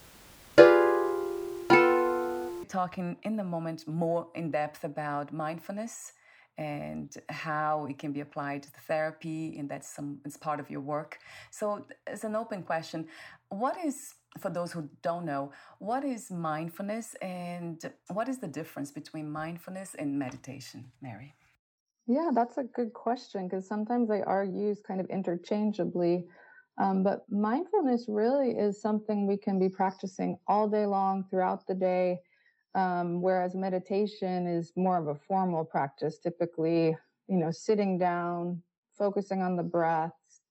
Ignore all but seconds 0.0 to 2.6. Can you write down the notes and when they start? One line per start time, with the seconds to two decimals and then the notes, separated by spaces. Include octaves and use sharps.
0.58 F4 G4 G#4 B4 D5
1.70 B3 F4 A4 G5 B5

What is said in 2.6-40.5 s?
talking in the moment more in depth about mindfulness and how it can be applied to therapy, and that's some it's part of your work. So, as an open question, what is for those who don't know, what is mindfulness and what is the difference between mindfulness and meditation, Mary? Yeah, that's a good question because sometimes they are used kind of interchangeably. Um, but mindfulness really is something we can be practicing all day long throughout the day. Um, whereas meditation is more of a formal practice, typically, you know, sitting down, focusing on the breath,